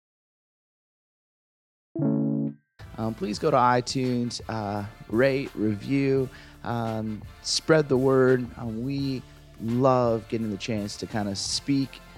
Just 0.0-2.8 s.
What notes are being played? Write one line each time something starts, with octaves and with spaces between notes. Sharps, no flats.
D3 A3 C#4 E4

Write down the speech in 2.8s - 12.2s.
um, please go to iTunes, uh, rate, review, um, spread the word. Uh, we love getting the chance to kind of speak